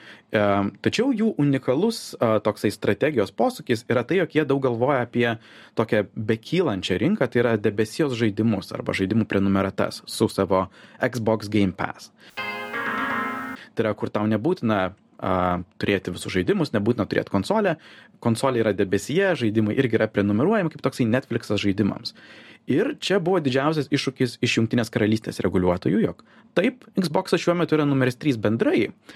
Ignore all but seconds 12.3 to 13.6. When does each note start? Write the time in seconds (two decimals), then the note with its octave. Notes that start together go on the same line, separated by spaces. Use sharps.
12.37 A#2 G#3 G#4 C5
12.73 A#2 G#3 A#3 C#4
12.86 G#3 C4
12.98 A#3 C#4
13.10 A#2 G#3 C4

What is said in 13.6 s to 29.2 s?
Tai yra, kur tau nebūtina a, turėti visus žaidimus, nebūtina turėti konsolę. Konsolė yra debesyje, žaidimai irgi yra prenumeruojami kaip toksai Netflixas žaidimams. Ir čia buvo didžiausias iššūkis iš Junktinės karalystės reguliuotojų, jog taip, Xbox šiuo metu yra numeris 3 bendrai,